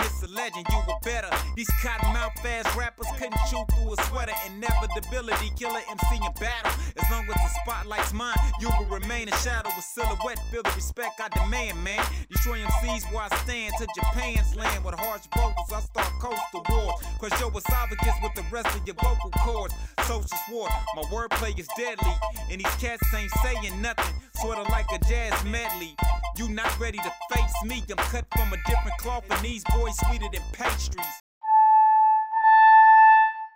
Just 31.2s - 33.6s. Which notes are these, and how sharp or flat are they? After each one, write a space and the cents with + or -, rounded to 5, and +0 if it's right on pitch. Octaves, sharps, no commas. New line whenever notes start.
A5 -20
A5 +0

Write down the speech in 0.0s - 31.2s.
it's a legend. You were better. These cotton mouth fast rappers couldn't chew through a sweater. Inevitability, killer MC in battle. As long as the spotlight's mine, you will remain a shadow with silhouette. Feel the respect I demand, man. Destroy MCs where I stand to Japan's land with harsh vocals. I start coastal wars. Cause your esophagus with the rest of your vocal cords. Social war, my wordplay is deadly. And these cats ain't saying nothing. Sorta like a jazz medley. You not ready to face me. I'm cut from a different cloth, these boys sweeter than pastries.